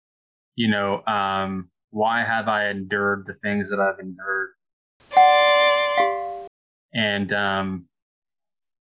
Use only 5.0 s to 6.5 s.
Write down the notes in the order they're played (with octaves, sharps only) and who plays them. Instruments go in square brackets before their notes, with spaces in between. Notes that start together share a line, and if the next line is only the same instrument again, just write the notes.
[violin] D5 C6 [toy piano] F#5
[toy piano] G4 F5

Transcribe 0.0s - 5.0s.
You know, um, why have I endured the things that I've endured?